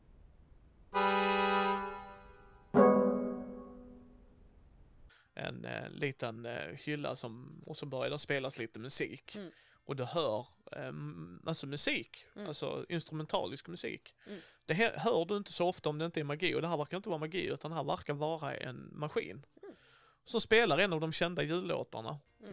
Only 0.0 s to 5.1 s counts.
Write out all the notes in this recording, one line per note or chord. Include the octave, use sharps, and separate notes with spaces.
G3 G#4 B4
G3 G#3 B3 C#5